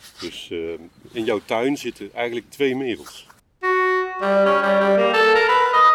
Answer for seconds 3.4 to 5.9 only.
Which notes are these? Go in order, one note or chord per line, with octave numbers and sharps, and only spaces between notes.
F#4
G3
C#4
G3
G3
A#3
A4
A#4
B4
D#5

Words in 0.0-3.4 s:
Dus eh, in jouw tuin zitten eigenlijk twee merels.